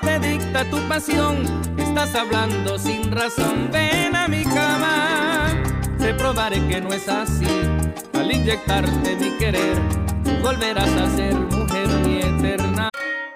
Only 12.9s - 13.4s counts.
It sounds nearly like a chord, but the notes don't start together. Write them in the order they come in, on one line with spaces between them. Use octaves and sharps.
C#4 F#4 D#4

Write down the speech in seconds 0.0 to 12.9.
te dicta tu pasión. Estás hablando sin razón, ven a mi cama. Te probaré que no es así, al inyectarte mi querer, volverás a ser mujer, mi eterna